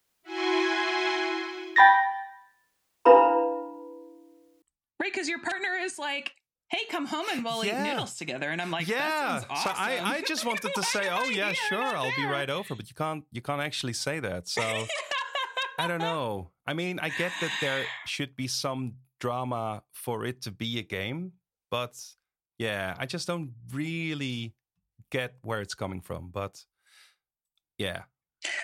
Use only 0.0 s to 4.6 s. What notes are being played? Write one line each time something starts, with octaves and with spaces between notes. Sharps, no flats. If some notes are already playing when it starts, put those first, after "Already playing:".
E4 F#4 G#5 C6
G5 B5 A6 A#6
D4 E4 B4 F5 A#5 B5